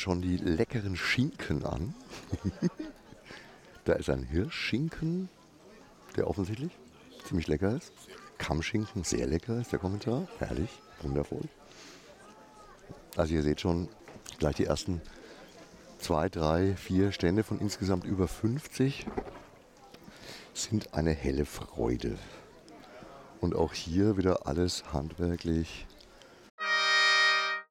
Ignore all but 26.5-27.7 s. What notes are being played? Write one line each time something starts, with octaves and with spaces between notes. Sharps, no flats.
G3 G4 A#4 D#5